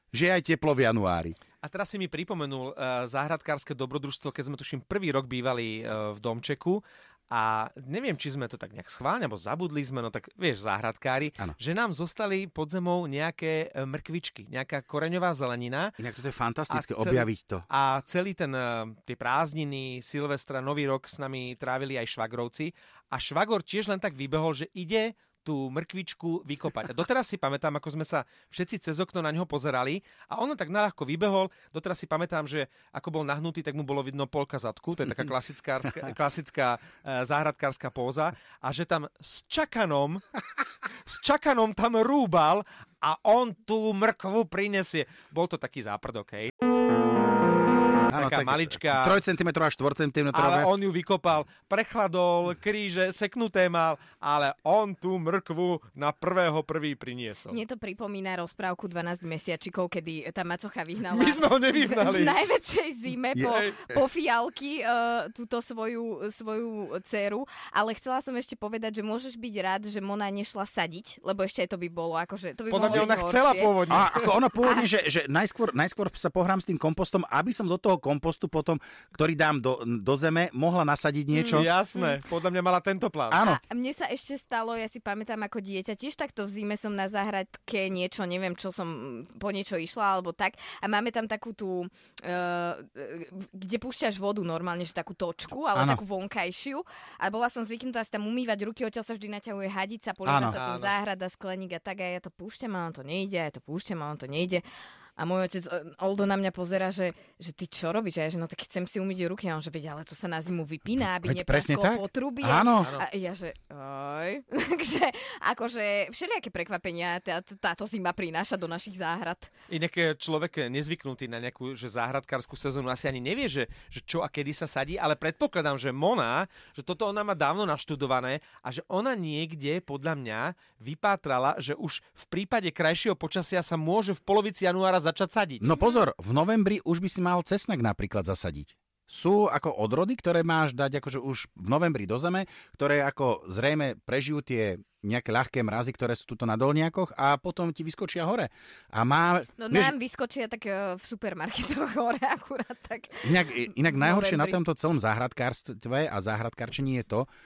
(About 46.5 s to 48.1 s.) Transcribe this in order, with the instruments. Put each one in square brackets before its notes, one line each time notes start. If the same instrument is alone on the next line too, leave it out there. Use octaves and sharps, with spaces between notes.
[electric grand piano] B3 [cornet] A4
[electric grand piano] A#2
[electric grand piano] G#3 [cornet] A#4
[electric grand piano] F3
B3
A#2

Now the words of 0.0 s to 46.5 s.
že je aj teplo v januári. A teraz si mi pripomenul uh, záhradkárske dobrodružstvo, keď sme tuším prvý rok bývali uh, v domčeku a neviem, či sme to tak nejak schválne, alebo zabudli sme, no tak vieš, záhradkári, ano. že nám zostali pod zemou nejaké e, mrkvičky, nejaká koreňová zelenina. Inak toto je fantastické, celý, objaviť to. A celý ten, tie prázdniny, Silvestra, Nový rok s nami trávili aj švagrovci a švagor tiež len tak vybehol, že ide tú mrkvičku vykopať. A doteraz si pamätám, ako sme sa všetci cez okno na ňo pozerali a on tak naľahko vybehol. Doteraz si pamätám, že ako bol nahnutý, tak mu bolo vidno polka zadku, to je taká klasická, klasická uh, záhradkárska póza a že tam s čakanom s čakanom tam rúbal a on tú mrkvu prinesie. Bol to taký záprdok, hej?